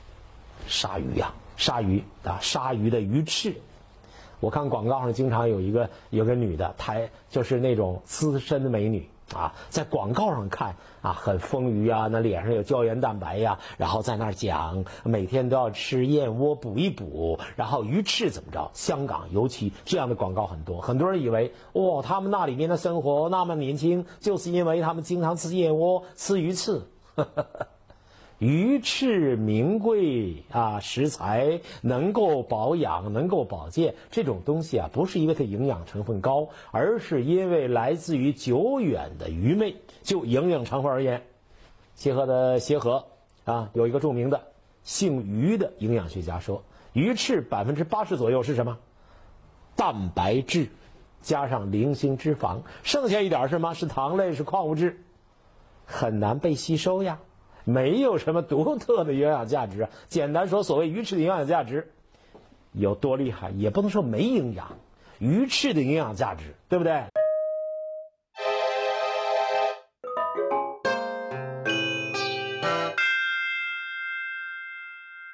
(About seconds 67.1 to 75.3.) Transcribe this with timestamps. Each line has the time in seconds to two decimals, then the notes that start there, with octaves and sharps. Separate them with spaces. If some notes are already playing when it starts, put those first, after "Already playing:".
67.16 D#5
68.33 G#4 C5 D#5 E5 G5 A5
70.04 B4 D#6
70.17 D#5 E5 B5 D#6
70.35 F4 F#4 G#4 C#5
70.51 C#4 G4 G#4 G#5 A5 C6
70.85 G#3 A#3 C5
71.31 C3
71.66 A2 A3 G#4 G6 D#7 F#7
72.14 G4
72.63 E3 D4 F5 F#7
72.98 F6 G6 C7 E7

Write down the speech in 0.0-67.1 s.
鲨鱼呀，鲨鱼啊，鲨鱼的鱼翅。我看广告上经常有一个有个女的，她就是那种资深的美女啊，在广告上看啊，很丰腴啊，那脸上有胶原蛋白呀，然后在那儿讲每天都要吃燕窝补一补，然后鱼翅怎么着？香港尤其这样的广告很多，很多人以为哇，他们那里面的生活那么年轻，就是因为他们经常吃燕窝、吃鱼翅。鱼翅名贵啊，食材能够保养，能够保健，这种东西啊，不是因为它营养成分高，而是因为来自于久远的愚昧。就营养成分而言，协和的协和啊，有一个著名的姓于的营养学家说，鱼翅百分之八十左右是什么？蛋白质加上零星脂肪，剩下一点是什么？是糖类，是矿物质，很难被吸收呀。没有什么独特的营养价值。简单说，所谓鱼翅的营养价值有多厉害，也不能说没营养。鱼翅的营养价值，对不对？